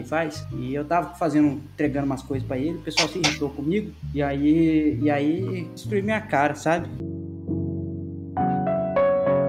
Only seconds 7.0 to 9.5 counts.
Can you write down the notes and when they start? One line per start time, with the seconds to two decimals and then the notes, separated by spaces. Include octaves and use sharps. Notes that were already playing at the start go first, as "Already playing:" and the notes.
Already playing: F#2 C#3 E3
7.47 F#2 C#3 E3
8.36 E2 C#3 F#3 F#5
8.67 E5
8.96 C#5
9.26 C#3 F#3 C#5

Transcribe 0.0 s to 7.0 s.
ele faz. E eu tava fazendo, entregando umas coisas para ele, o pessoal se irritou comigo. E aí, e aí destruiu minha cara, sabe?